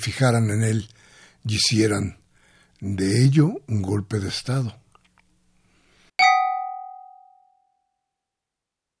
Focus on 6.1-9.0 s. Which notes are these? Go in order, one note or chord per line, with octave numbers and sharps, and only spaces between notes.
F#5 G5 D#6 B6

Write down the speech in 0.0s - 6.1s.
fijaran en él y hicieran de ello un golpe de Estado.